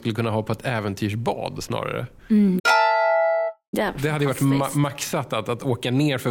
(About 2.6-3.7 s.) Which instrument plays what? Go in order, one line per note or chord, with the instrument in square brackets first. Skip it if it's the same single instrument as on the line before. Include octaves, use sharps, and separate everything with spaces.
[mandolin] A#4 E5 G#5 A5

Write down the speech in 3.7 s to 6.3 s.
det, Det hade ju varit ma- maxat att, att åka ner för